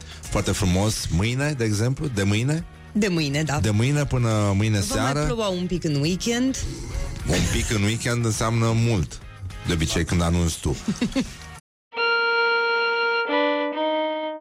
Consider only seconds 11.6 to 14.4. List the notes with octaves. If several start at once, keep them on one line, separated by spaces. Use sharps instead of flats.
A#4 F6
D4 B4
D#4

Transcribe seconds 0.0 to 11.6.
foarte frumos mâine, de exemplu, de mâine, De mâine, da. de mâine până mâine Va mai seară. ploua un pic în weekend. Un pic în weekend înseamnă mult. De obicei când anunți tu.